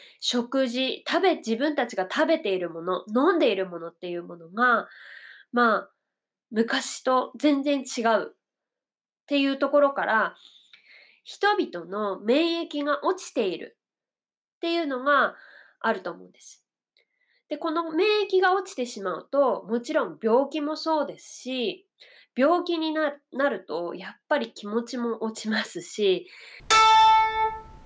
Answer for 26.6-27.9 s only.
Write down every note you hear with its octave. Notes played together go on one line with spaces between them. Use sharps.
A4